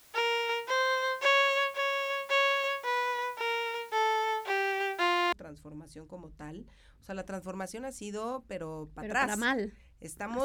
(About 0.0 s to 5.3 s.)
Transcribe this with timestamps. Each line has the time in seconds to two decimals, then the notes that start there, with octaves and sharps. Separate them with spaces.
0.14 A#4
0.68 C5
1.22 C#5
1.76 C#5
2.30 C#5
2.84 B4
3.38 A#4
3.92 A4
4.46 G4
4.99 F4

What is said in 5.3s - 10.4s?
transformación como tal. O sea, la transformación ha sido, pero para atrás. Para mal. Estamos.